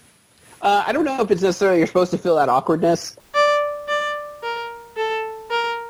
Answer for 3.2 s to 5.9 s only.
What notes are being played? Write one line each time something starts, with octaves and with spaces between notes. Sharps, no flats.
D5
D5
A#4
A4
A#4